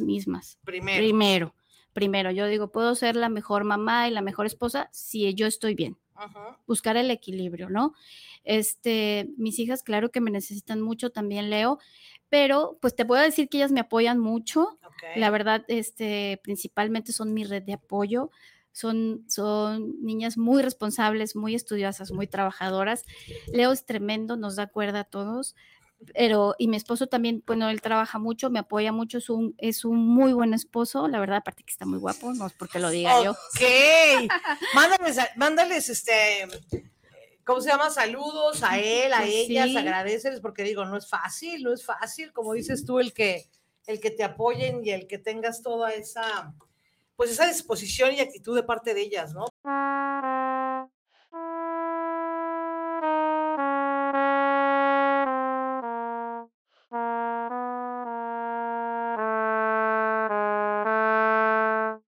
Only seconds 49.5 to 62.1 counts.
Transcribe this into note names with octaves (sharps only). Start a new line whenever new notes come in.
C#4
C4
E4
D#4
C#4
C#4
C4
A#3
A#3
B3
A#3
A3
G#3
A3